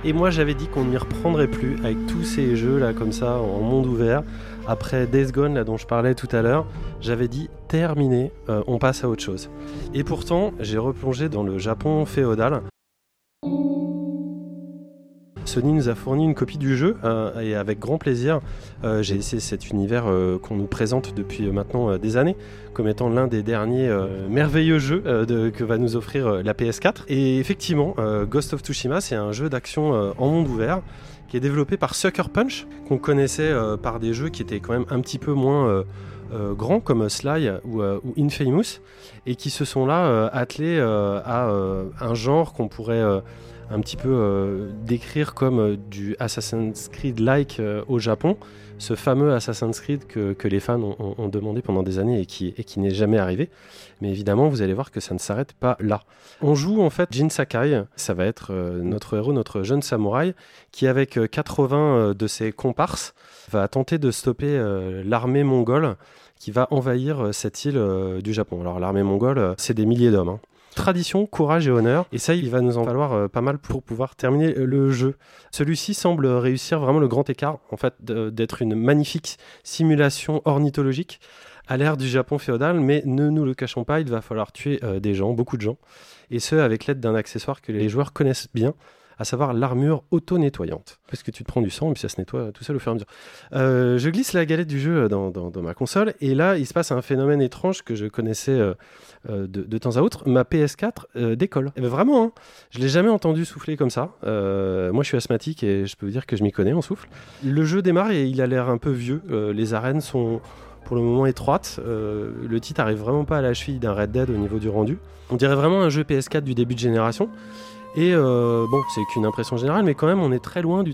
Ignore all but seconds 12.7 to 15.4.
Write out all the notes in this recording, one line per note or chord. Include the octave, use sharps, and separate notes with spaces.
F3 C#4 D4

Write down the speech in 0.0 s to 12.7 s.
Et moi, j'avais dit qu'on n'y reprendrait plus avec tous ces jeux là, comme ça, en monde ouvert. Après Days Gone, là dont je parlais tout à l'heure, j'avais dit terminé, euh, on passe à autre chose. Et pourtant, j'ai replongé dans le Japon féodal.